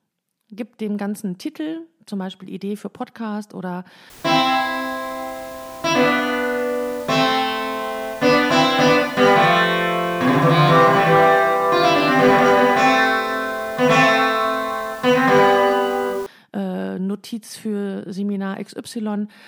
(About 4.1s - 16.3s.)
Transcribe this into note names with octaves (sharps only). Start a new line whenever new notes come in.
C4 E4
E4
B3 D4
A3 C4
B3 D4
C4 E4
B3 D4
G3 B3
F3 A3
B2
C3
D3
E3
D3 F3
C3 E3
G3
A3
E3 G3
F4
E4
D4
C4
G3 B3
A3
G3 B3
G3 B3
A3 C4
B3
A3 C4
B3
C4
G3 B3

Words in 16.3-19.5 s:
äh, Notiz für Seminar XY